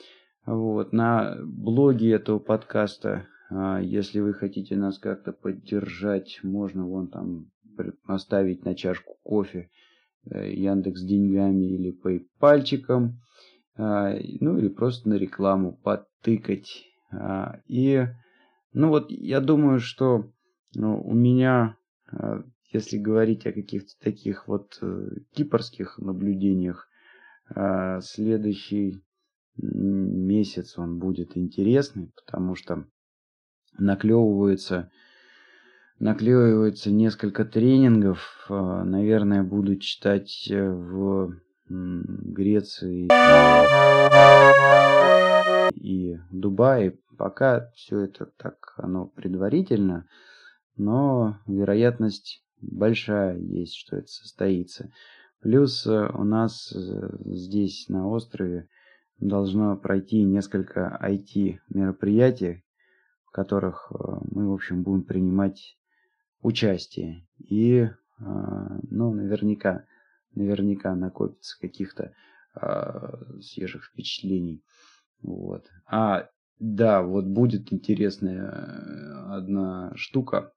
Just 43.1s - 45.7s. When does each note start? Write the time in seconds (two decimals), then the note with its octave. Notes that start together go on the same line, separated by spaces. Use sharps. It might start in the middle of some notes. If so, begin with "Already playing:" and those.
Already playing: B3 D5
43.23 D2
43.67 C#3
44.11 C#3 D5
44.41 C#5
44.55 C#3
44.70 D5
44.99 F#3 D#5
45.45 F#3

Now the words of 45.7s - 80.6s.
и Дубае. Пока все это так, оно предварительно, но вероятность большая есть, что это состоится. Плюс э, у нас э, здесь на острове должно пройти несколько IT-мероприятий, в которых э, мы, в общем, будем принимать участие. И, ну, наверняка, наверняка накопится каких-то свежих впечатлений. Вот. А, да, вот будет интересная одна штука.